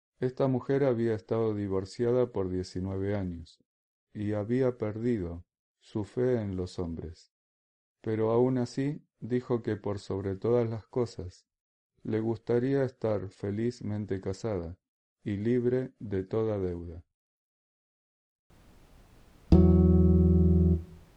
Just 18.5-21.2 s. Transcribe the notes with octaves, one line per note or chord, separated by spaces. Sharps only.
E2 F#3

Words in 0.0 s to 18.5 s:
esta mujer había estado divorciada por diecinueve años y había perdido su fe en los hombres. Pero aun así dijo que por sobre todas las cosas le gustaría estar felizmente casada y libre de toda deuda.